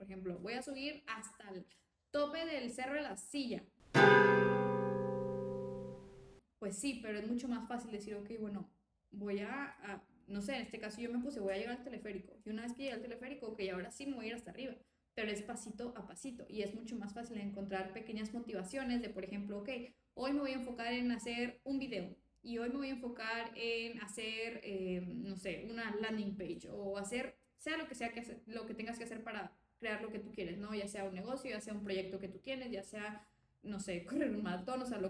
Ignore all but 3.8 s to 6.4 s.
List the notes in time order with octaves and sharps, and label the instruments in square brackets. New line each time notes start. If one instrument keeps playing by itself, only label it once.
[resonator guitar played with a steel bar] C3 F#3 G3 B3 G4 G#4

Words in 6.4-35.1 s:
Pues sí, pero es mucho más fácil decir, ok, bueno, voy a no sé, en este caso yo me puse, voy a llegar al teleférico. Y una vez que llegue al teleférico, ok, ahora sí me voy a ir hasta arriba. Pero es pasito a pasito. Y es mucho más fácil encontrar pequeñas motivaciones de, por ejemplo, ok, hoy me voy a enfocar en hacer un video. Y hoy me voy a enfocar en hacer, eh, no sé, una landing page o hacer, sea lo que sea que lo que tengas que hacer para crear lo que tú quieres, ¿no? Ya sea un negocio, ya sea un proyecto que tú tienes, ya sea, no sé, correr un maratón, o sea, lo